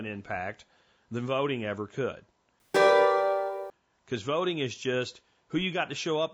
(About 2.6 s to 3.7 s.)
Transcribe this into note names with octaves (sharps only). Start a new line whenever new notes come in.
G4 A#4 B4 D5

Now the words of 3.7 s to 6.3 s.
Because voting is just who you got to show up